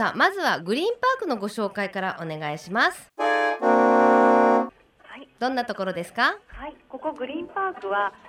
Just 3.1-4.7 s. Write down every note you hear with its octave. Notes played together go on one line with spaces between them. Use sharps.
D#4 F4 G#4 A4 D5 G#5
A#3 C4 D4 F#4